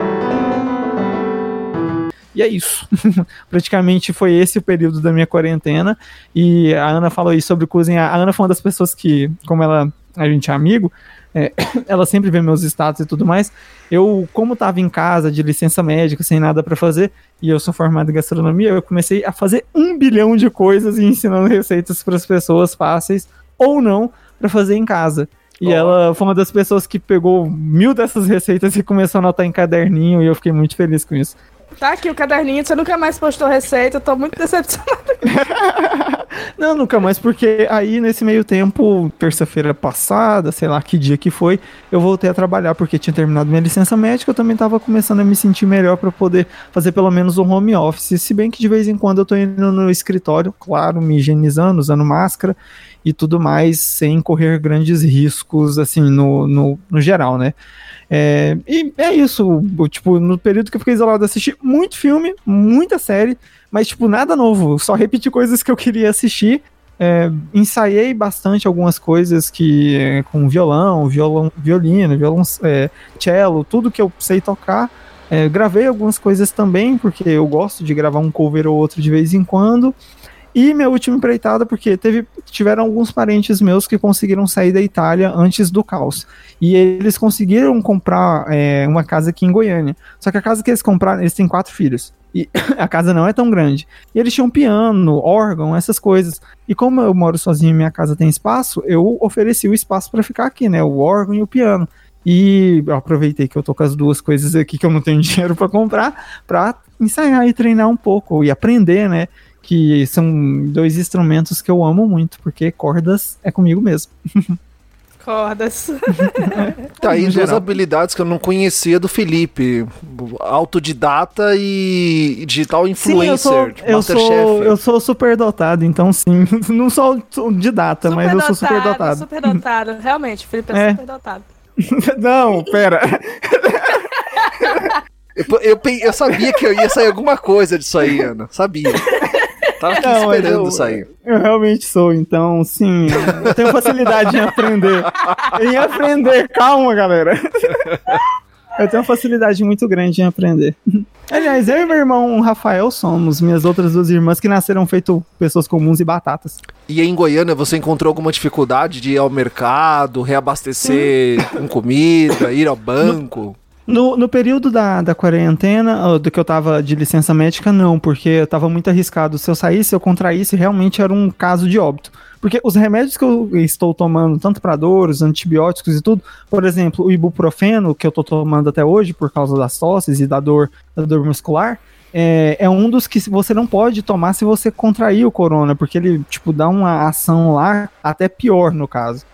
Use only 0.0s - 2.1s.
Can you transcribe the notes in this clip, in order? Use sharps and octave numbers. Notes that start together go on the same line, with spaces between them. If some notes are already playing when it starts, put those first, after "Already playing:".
Already playing: E3 F#3 G3 A3
B3
C4
B3
C4
B3
A3
G3
A3
E3
E3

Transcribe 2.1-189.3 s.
E é isso. Praticamente foi esse o período da minha quarentena. E a Ana falou aí sobre cozinhar. A Ana foi uma das pessoas que, como ela, a gente é amigo, é, ela sempre vê meus status e tudo mais. Eu, como tava em casa de licença médica, sem nada para fazer, e eu sou formado em gastronomia, eu comecei a fazer um bilhão de coisas e ensinando receitas para as pessoas fáceis ou não para fazer em casa. E Ó. ela foi uma das pessoas que pegou mil dessas receitas e começou a anotar em caderninho, e eu fiquei muito feliz com isso. Tá aqui o caderninho, você nunca mais postou receita, eu tô muito decepcionada. Não, nunca mais, porque aí nesse meio tempo, terça-feira passada, sei lá que dia que foi, eu voltei a trabalhar porque tinha terminado minha licença médica, eu também tava começando a me sentir melhor para poder fazer pelo menos um home office, se bem que de vez em quando eu tô indo no escritório, claro, me higienizando, usando máscara e tudo mais, sem correr grandes riscos, assim, no, no, no geral, né? É, e é isso, tipo, no período que eu fiquei isolado, assisti muito filme, muita série, mas, tipo, nada novo, só repeti coisas que eu queria assistir. É, ensaiei bastante algumas coisas que com violão, violão, violino, violão, é, cello, tudo que eu sei tocar. É, gravei algumas coisas também, porque eu gosto de gravar um cover ou outro de vez em quando. E minha última empreitada, porque teve, tiveram alguns parentes meus que conseguiram sair da Itália antes do caos. E eles conseguiram comprar é, uma casa aqui em Goiânia. Só que a casa que eles compraram, eles têm quatro filhos. E a casa não é tão grande. E eles tinham piano, órgão, essas coisas. E como eu moro sozinho e minha casa tem espaço, eu ofereci o espaço para ficar aqui, né? O órgão e o piano. E eu aproveitei que eu tô com as duas coisas aqui que eu não tenho dinheiro para comprar, para ensaiar e treinar um pouco e aprender, né? Que são dois instrumentos que eu amo muito, porque cordas é comigo mesmo. Cordas. Tá aí duas geral. habilidades que eu não conhecia do Felipe: autodidata e digital influencer. eu sou, eu sou, Masterchef. eu sou super dotado, então sim. Não sou didata, mas eu sou super dotado. Superdotado, realmente, Felipe é, É. superdotado. Não, pera. Eu, eu, eu sabia que eu ia sair alguma coisa disso aí, Ana. Sabia. Tava aqui Não, esperando eu- sair. Eu realmente sou, então sim. Eu tenho facilidade em aprender. Em aprender, calma, galera. Eu tenho facilidade muito grande em aprender. Aliás, eu e meu irmão Rafael somos minhas outras duas irmãs que nasceram feito pessoas comuns e batatas. E aí, em Goiânia, você encontrou alguma dificuldade de ir ao mercado, reabastecer com comida, ir ao banco? No, no período da, da quarentena, ó, do que eu tava de licença médica, não, porque eu tava muito arriscado. Se eu saísse, eu contraísse, realmente era um caso de óbito. Porque os remédios que eu estou tomando, tanto para dor, os antibióticos e tudo, por exemplo, o ibuprofeno, que eu tô tomando até hoje por causa das tosses e da dor, da dor muscular, é, é, um dos que você não pode tomar se você contrair o corona, porque ele, tipo, dá uma ação lá até pior no caso.